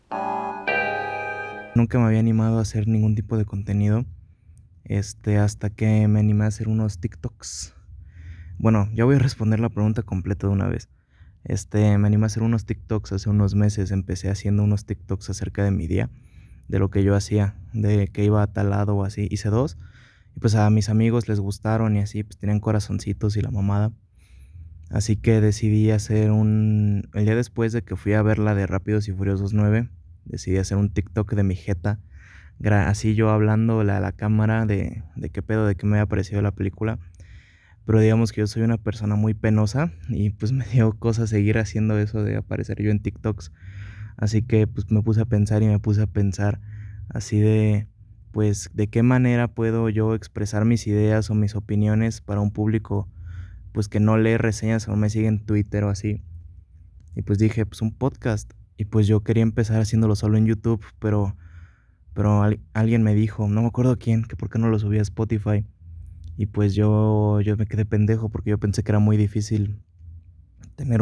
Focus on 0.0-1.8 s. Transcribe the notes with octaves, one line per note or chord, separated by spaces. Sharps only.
A2 G3 D4 G#5
C#2 G#2 G4 G5 G#5 D#6